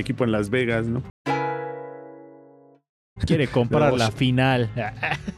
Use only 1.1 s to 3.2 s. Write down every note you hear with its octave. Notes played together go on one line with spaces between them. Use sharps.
C#3 E4 A#4 B4 D#5 G#5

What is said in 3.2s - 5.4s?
Quiere comprar la final.